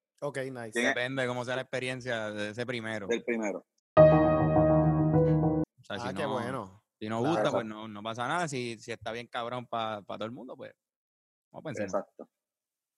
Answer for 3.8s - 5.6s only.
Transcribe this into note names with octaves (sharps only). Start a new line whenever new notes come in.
D#2 D#5
D#3
D#3
D#2
D#2
D#3
D#3
D#2
D#2 B4
D#3
D#3